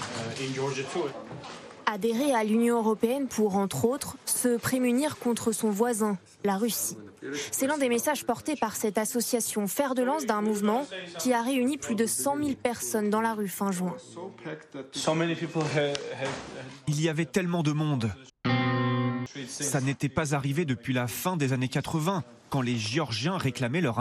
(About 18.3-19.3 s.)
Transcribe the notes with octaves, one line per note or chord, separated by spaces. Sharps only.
B2 C4